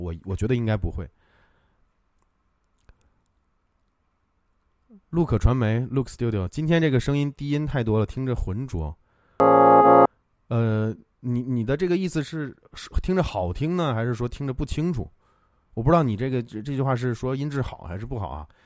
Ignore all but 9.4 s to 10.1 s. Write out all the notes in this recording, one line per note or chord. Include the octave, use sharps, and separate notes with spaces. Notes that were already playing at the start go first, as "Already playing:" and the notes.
Already playing: A#2 F3 A#3 C#4 G#4
A#2 F3 A#3 C#4